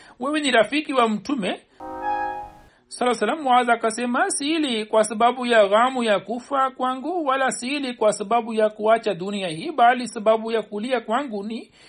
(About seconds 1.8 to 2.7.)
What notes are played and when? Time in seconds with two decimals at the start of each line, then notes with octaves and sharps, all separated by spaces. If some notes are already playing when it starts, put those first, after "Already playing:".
Already playing: C4 D#4 F#4
2.01 G#5